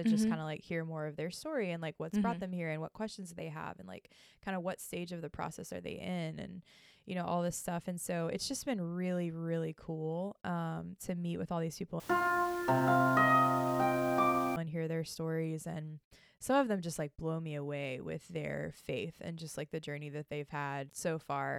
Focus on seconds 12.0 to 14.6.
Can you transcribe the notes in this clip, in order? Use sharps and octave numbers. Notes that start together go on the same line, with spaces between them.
F4
C3
F5
D#5
G5
D6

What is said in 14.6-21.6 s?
and hear their stories and some of them just like blow me away with their faith and just like the journey that they've had so far.